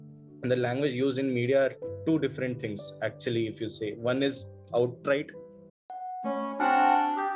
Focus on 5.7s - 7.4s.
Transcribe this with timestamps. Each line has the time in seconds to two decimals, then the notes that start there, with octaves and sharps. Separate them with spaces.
5.90 F#5
6.24 A3 C#4 C#5 B5
6.60 C4 D4 F#4 F#5 G#5 A5 F6
7.17 G4 D#6 G6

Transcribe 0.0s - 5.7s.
and the language used in media are two different things actually if you say. One is outright